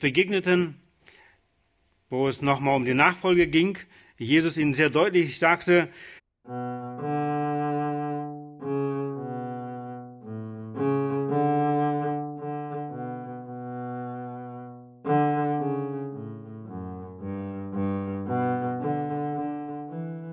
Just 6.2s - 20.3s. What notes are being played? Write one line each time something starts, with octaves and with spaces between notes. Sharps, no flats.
B2
D3
C#3
B2
A2
C#3
D3
D3
B2
B2
D3
C#3
A2
F#2
G2
G2
B2
D3
D3
E3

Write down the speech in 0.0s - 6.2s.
begegneten, wo es nochmal um die Nachfolge ging. Jesus ihnen sehr deutlich sagte,